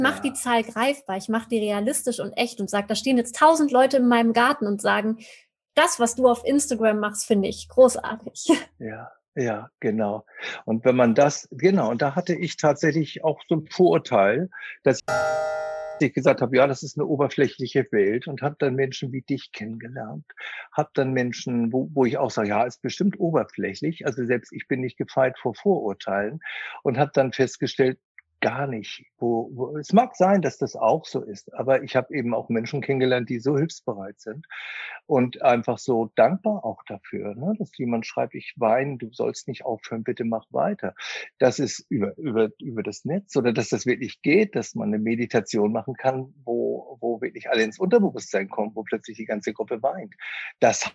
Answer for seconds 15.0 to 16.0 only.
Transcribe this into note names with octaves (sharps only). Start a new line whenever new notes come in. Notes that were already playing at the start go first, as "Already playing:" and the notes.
G#4 A#4 D#5 E5 G5 A5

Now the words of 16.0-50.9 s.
ich gesagt habe, ja, das ist eine oberflächliche Welt und habe dann Menschen wie dich kennengelernt, habe dann Menschen, wo, wo ich auch sage, ja, ist bestimmt oberflächlich, also selbst ich bin nicht gefeit vor Vorurteilen und habe dann festgestellt, gar nicht. Wo, wo, es mag sein, dass das auch so ist, aber ich habe eben auch Menschen kennengelernt, die so hilfsbereit sind und einfach so dankbar auch dafür, ne? dass jemand schreibt, ich weine, du sollst nicht aufhören, bitte mach weiter. Das ist über, über, über das Netz oder dass das wirklich geht, dass man eine Meditation machen kann, wo, wo wirklich alle ins Unterbewusstsein kommen, wo plötzlich die ganze Gruppe weint. Das